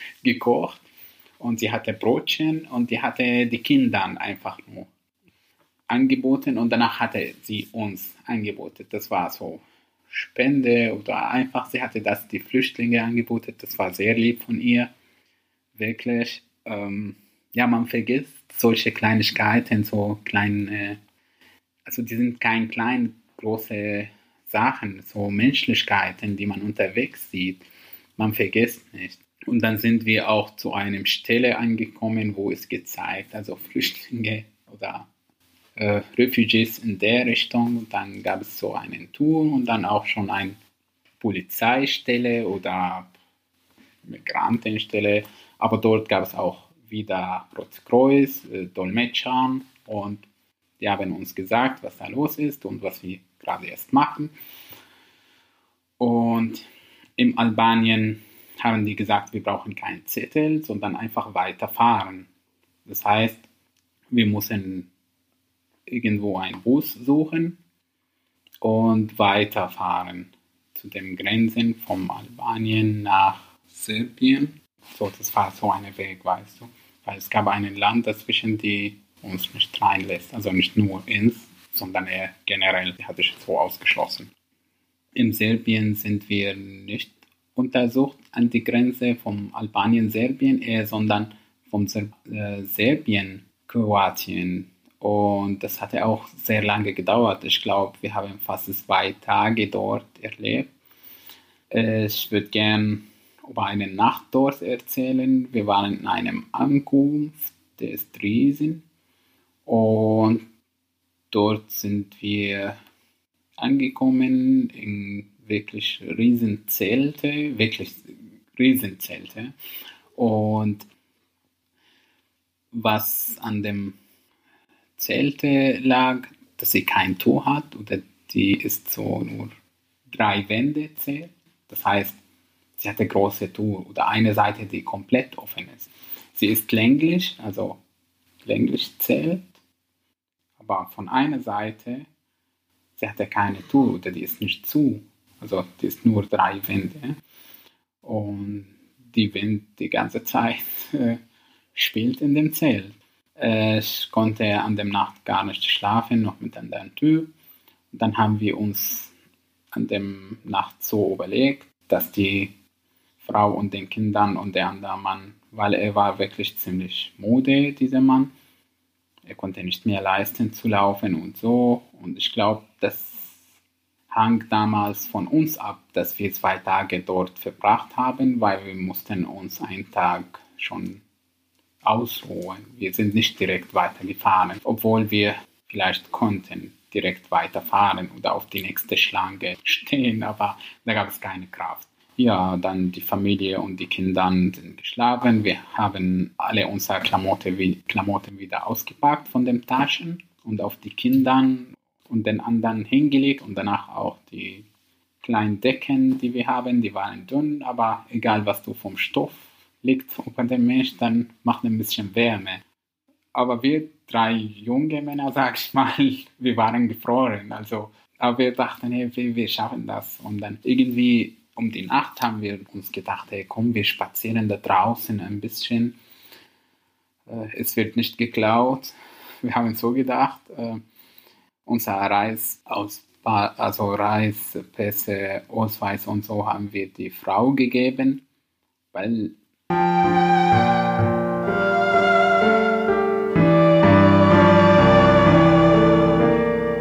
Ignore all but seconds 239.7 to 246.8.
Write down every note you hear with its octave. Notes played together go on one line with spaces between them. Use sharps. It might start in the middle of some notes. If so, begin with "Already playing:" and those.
Already playing: F3 G5
F3
A#2
A#2
G3 F5
G3
A3
G4
E3 D5
G2
F3
C2
E3
A3
A#3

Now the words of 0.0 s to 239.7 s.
gekocht und sie hatte Brotchen und die hatte die Kindern einfach nur angeboten und danach hatte sie uns angeboten. Das war so Spende oder einfach, sie hatte das die Flüchtlinge angeboten. Das war sehr lieb von ihr. Wirklich. Ähm, ja, man vergisst solche Kleinigkeiten, so kleine, also die sind kein klein, große Sachen, so Menschlichkeiten, die man unterwegs sieht man vergisst nicht. Und dann sind wir auch zu einem Stelle angekommen, wo es gezeigt, also Flüchtlinge oder äh, Refugees in der Richtung. Und dann gab es so einen Tour und dann auch schon eine Polizeistelle oder Migrantenstelle. Aber dort gab es auch wieder Rotkreuz, äh, Dolmetschern und die haben uns gesagt, was da los ist und was wir gerade erst machen. Und in Albanien haben die gesagt, wir brauchen keinen Zettel, sondern einfach weiterfahren. Das heißt, wir müssen irgendwo einen Bus suchen und weiterfahren zu den Grenzen von Albanien nach Serbien. So, das war so ein Weg, weißt du. Weil es gab ein Land dazwischen, die uns nicht reinlässt. Also nicht nur ins, sondern eher generell, hatte ich so ausgeschlossen. In Serbien sind wir nicht untersucht an die Grenze von Albanien-Serbien, sondern von äh, Serbien-Kroatien. Und das hatte auch sehr lange gedauert. Ich glaube, wir haben fast zwei Tage dort erlebt. Ich würde gern über eine Nacht dort erzählen. Wir waren in einem Ankunft, der ist riesen. Und dort sind wir angekommen in wirklich riesen Zelte, wirklich riesen Zelte. Und was an dem Zelte lag, dass sie kein Tor hat oder die ist so nur drei Wände zählt. Das heißt, sie hat eine große Tour oder eine Seite, die komplett offen ist. Sie ist länglich, also länglich zählt, aber von einer Seite sie hatte keine Tour oder die ist nicht zu. Also die ist nur drei Wände. Und die Wind die ganze Zeit äh, spielt in dem Zelt. Ich konnte an dem Nacht gar nicht schlafen, noch mit an der Tür. dann haben wir uns an dem Nacht so überlegt, dass die Frau und den Kindern und der andere Mann, weil er war wirklich ziemlich müde, dieser Mann. Er konnte nicht mehr leisten zu laufen und so. Und ich glaube, das hang damals von uns ab, dass wir zwei Tage dort verbracht haben, weil wir mussten uns einen Tag schon ausruhen. Wir sind nicht direkt weitergefahren, obwohl wir vielleicht konnten direkt weiterfahren oder auf die nächste Schlange stehen, aber da gab es keine Kraft. Ja, dann die Familie und die Kinder sind geschlafen. Wir haben alle unsere Klamotten, Klamotten wieder ausgepackt von den Taschen und auf die Kinder und den anderen hingelegt und danach auch die kleinen Decken, die wir haben, die waren dünn, aber egal was du vom Stoff liegt über dem Mensch, dann macht ein bisschen Wärme. Aber wir drei junge Männer, sag ich mal, wir waren gefroren. Also, aber wir dachten, hey, wir, wir schaffen das. Und dann irgendwie um die Nacht haben wir uns gedacht, hey, komm, wir spazieren da draußen ein bisschen. Äh, es wird nicht geklaut. Wir haben so gedacht, äh, unser Reis aus also Reis, Pässe, Ausweis und so haben wir die Frau gegeben, weil